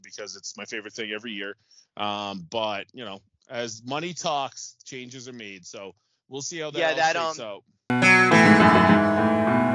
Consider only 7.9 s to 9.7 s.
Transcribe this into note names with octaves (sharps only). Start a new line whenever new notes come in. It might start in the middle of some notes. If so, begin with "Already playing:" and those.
Already playing: B2
F#3
A2 E3
G#2
F#2
F#2
G#2
A2
B2